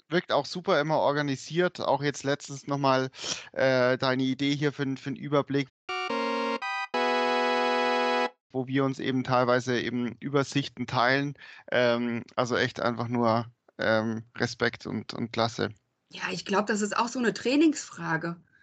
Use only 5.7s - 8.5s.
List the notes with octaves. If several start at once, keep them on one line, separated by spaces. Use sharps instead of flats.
F#4 D6 F6
A#3 C#4 A#4 C5
G5 B5 D#6
B3 F#4 G#4 B4 E5 G#5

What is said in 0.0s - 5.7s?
wirkt auch super immer organisiert. Auch jetzt letztens nochmal äh, deine Idee hier für, für einen Überblick,